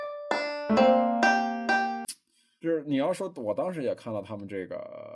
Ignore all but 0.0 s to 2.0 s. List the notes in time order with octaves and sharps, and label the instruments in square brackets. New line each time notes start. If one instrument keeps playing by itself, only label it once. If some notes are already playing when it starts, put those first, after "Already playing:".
Already playing: [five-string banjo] D5
D4
[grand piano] A3
[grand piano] A#3 [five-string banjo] C4
[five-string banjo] G4
G4